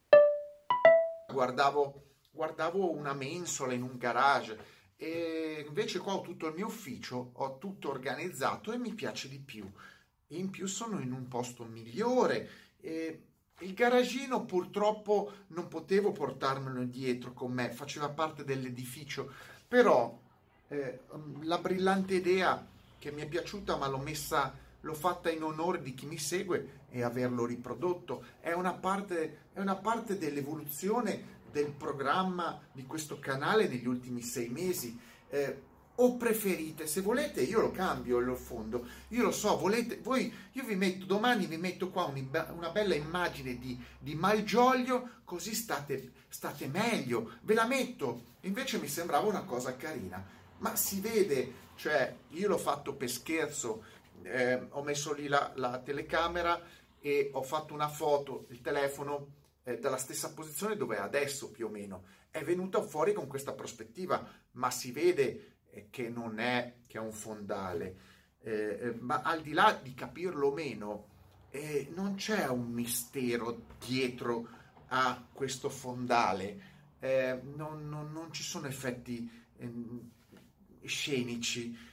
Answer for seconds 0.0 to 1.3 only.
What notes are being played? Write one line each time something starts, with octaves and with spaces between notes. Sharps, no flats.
D5
B5
E5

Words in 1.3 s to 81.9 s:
guardavo, guardavo una mensola in un garage e invece qua ho tutto il mio ufficio, ho tutto organizzato e mi piace di più. in più sono in un posto migliore. E il garagino purtroppo non potevo portarmelo dietro con me, faceva parte dell'edificio, però eh, la brillante idea che mi è piaciuta ma l'ho messa l'ho fatta in onore di chi mi segue e averlo riprodotto. È una parte, è una parte dell'evoluzione del programma di questo canale negli ultimi sei mesi. Eh, o preferite, se volete io lo cambio lo fondo, io lo so, volete, voi, io vi metto, domani vi metto qua una bella immagine di, di Malgioglio, così state, state meglio, ve la metto, invece mi sembrava una cosa carina, ma si vede, cioè io l'ho fatto per scherzo, eh, ho messo lì la, la, telecamera e ho fatto una foto, il telefono eh, dalla stessa posizione dove è adesso più o meno. È venuta fuori con questa prospettiva, ma si vede eh, che non è che è un fondale. Eh, eh ma al di là di capirlo o meno, eh, non c'è un mistero dietro a questo fondale. Non, non, non, ci sono effetti ehm, scenici,